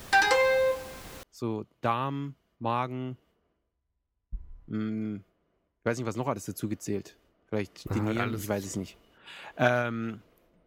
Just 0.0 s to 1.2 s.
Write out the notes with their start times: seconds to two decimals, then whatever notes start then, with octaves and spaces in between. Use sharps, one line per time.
0.13 G4
0.22 G#4
0.31 C5